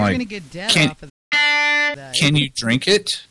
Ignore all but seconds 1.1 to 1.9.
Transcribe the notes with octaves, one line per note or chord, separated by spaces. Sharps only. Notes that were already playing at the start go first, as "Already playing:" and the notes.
D4